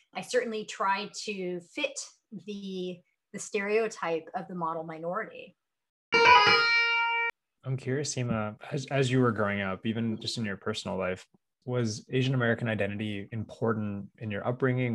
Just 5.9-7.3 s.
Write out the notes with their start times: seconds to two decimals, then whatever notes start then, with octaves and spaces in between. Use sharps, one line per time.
6.14 A#4
6.25 B4
6.35 G#4
6.46 A#4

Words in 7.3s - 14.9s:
i'm curious seema as, as you were growing up even just in your personal life was Asian American identity important in your upbringing?